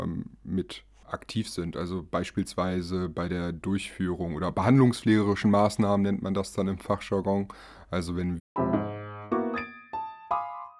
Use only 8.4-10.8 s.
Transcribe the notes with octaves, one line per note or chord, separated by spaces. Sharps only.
E1 C3 F3 G4 E5 B5
G#2
A#3 B3 E4 F#4 C#6 D6
D#6 G#6 A6 D7
A5
F5 G#5 B5 C6 D6 D#6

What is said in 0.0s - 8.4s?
ähm, mit aktiv sind. Also beispielsweise bei der Durchführung oder behandlungspflegerischen Maßnahmen nennt man das dann im Fachjargon. Also wenn